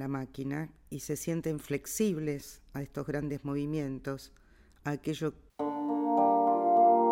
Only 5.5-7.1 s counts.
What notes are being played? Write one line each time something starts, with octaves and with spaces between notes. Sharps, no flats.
D3
A#3
G3
F4
A#3